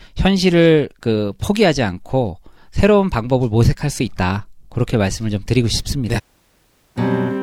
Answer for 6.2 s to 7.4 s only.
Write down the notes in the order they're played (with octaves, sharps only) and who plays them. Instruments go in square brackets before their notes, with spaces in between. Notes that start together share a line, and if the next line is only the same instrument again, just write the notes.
[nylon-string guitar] F#2 B2 F#3 [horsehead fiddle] G3 C4